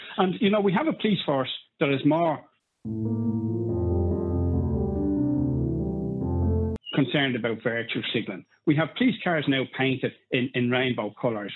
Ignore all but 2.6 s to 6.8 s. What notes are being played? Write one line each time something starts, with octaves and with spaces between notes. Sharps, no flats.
A2
A#3
A2
F3
F2
G3
F2
C3
D2
G3
D4
C3
D2
E3
G3
C3
F2
A3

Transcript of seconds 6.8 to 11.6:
concerned about virtue signalling. We have police cars now painted in, in rainbow colours.